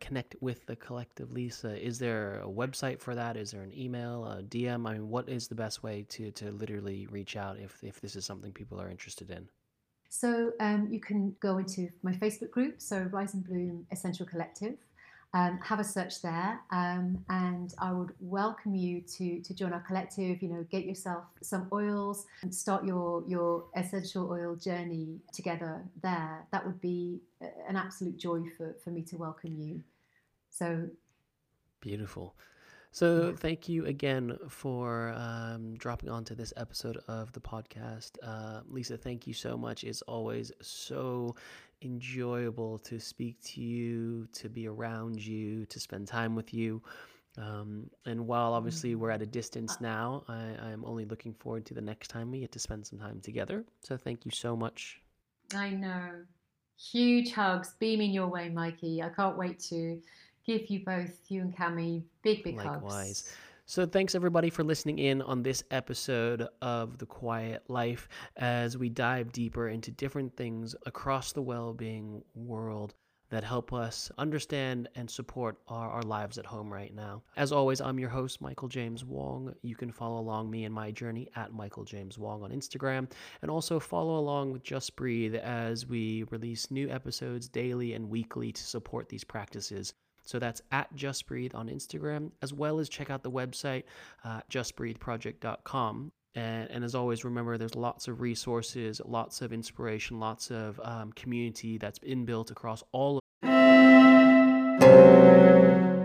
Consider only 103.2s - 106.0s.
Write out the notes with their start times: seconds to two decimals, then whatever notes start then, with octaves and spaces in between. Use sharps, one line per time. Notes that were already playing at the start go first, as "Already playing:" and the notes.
103.45 C4 E5
104.81 C#2 C3 F#3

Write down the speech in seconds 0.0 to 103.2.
connect with the collective Lisa, is there a website for that? Is there an email, a DM? I mean, what is the best way to to literally reach out if if this is something people are interested in? So um, you can go into my Facebook group, so Rise and Bloom Essential Collective. Um, have a search there, um, and I would welcome you to to join our collective. You know, get yourself some oils and start your your essential oil journey together there. That would be an absolute joy for for me to welcome you. So beautiful. So, thank you again for um, dropping onto this episode of the podcast. Uh, Lisa, thank you so much. It's always so enjoyable to speak to you, to be around you, to spend time with you. Um, and while obviously we're at a distance uh now, I, I'm only looking forward to the next time we get to spend some time together. So, thank you so much. I know. Huge hugs beaming your way, Mikey. I can't wait to give you both, you and Cami, big, big Likewise. hugs. So, thanks everybody for listening in on this episode of The Quiet Life as we dive deeper into different things across the well being world that help us understand and support our, our lives at home right now. As always, I'm your host, Michael James Wong. You can follow along me and my journey at Michael James Wong on Instagram, and also follow along with Just Breathe as we release new episodes daily and weekly to support these practices so that's at Just Breathe on Instagram, as well as check out the website, uh, justbreatheproject.com. And, and, as always, remember there's lots of resources, lots of inspiration, lots of um, community that's inbuilt across all